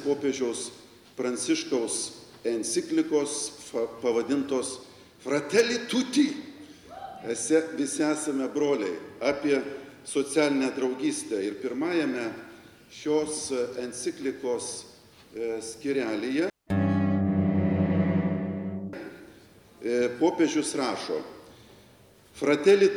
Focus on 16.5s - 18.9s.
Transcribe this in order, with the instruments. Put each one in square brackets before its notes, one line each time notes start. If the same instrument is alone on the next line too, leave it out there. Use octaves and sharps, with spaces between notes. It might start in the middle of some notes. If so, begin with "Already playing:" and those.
[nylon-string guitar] G2 [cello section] E3 C#4
[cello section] F#2 E3 F#3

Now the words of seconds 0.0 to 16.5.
popiežiaus Pranciškaus enciklikos pavadintos Fratelli tutti esi, visi esame broliai, apie socialinę draugystę. Ir pirmajame šios enciklikos e, skirelėje